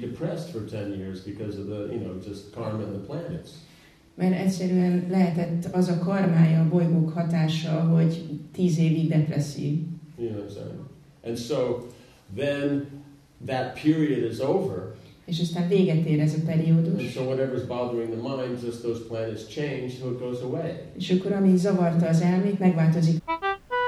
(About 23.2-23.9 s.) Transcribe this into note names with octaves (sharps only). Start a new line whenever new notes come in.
E4
G4
B4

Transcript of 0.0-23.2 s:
depressed for 10 years because of the, you know, just karma and the planets. mert egyszerűen lehetett az a karmája a bolygók hatása, hogy tíz évig depresszív. You know what I'm saying? And so then that period is over, És aztán véget ér ez a and periódus, so whatever's bothering the mind, just those planets change, so it goes away. és akkor ami zavarta az elmét, megváltozik